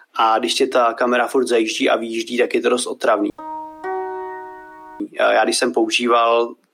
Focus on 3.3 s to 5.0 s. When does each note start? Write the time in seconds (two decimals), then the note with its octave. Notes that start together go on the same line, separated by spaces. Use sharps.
3.38 D#4
3.84 F#4